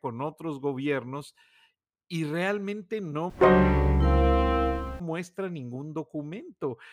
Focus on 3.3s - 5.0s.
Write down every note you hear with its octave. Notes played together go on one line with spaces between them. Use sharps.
C#2 D3 F#3 G3 F#4 C5 D#5
C4 E4 A#4 F5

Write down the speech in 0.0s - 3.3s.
con otros gobiernos? y realmente no